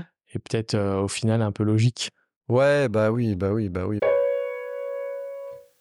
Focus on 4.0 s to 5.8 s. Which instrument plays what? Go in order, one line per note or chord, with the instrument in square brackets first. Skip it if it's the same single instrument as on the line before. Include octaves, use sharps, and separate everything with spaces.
[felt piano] B4 C#5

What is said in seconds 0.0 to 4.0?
et peut-être euh, au final un peu logique. Ouais, bah oui, bah oui, bah oui.